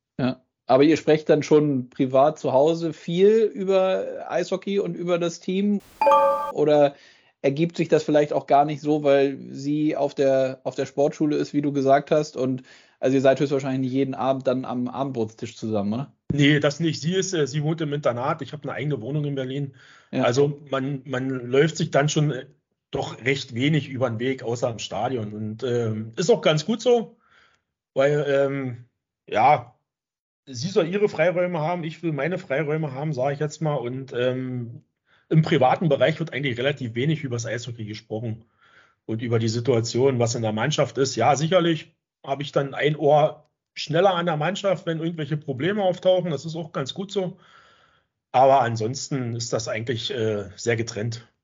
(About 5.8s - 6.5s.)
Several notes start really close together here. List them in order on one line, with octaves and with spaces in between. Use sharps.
A5 C#5 D6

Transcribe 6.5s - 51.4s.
oder ergibt sich das vielleicht auch gar nicht so, weil sie auf der, auf der Sportschule ist, wie du gesagt hast und also ihr seid höchstwahrscheinlich nicht jeden Abend dann am Abendbrotstisch zusammen, oder? Nee, das nicht. Sie ist, äh, sie wohnt im Internat. Ich habe eine eigene Wohnung in Berlin. Ja. Also man, man läuft sich dann schon äh, doch recht wenig über den Weg, außer im Stadion. Und ähm, ist auch ganz gut so, weil ähm, ja, sie soll ihre Freiräume haben, ich will meine Freiräume haben, sage ich jetzt mal. Und ähm, im privaten Bereich wird eigentlich relativ wenig über das Eishockey gesprochen und über die Situation, was in der Mannschaft ist. Ja, sicherlich habe ich dann ein Ohr schneller an der Mannschaft, wenn irgendwelche Probleme auftauchen. Das ist auch ganz gut so. Aber ansonsten ist das eigentlich äh, sehr getrennt.